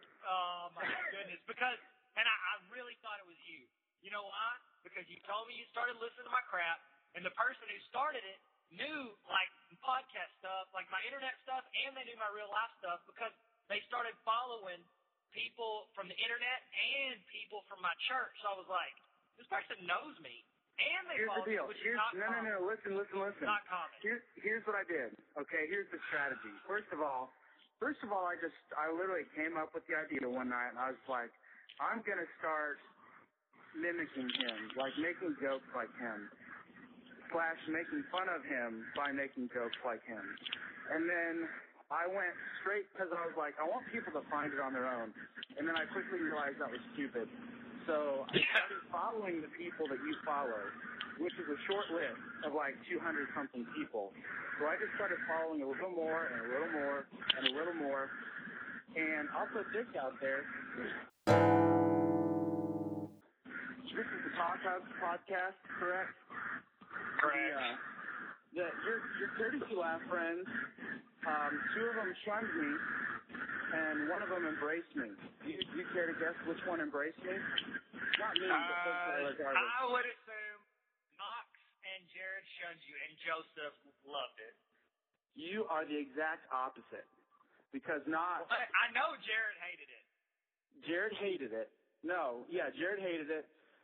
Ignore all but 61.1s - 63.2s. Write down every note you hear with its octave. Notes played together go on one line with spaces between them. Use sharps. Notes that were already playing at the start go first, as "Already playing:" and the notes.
G#2 D3 E3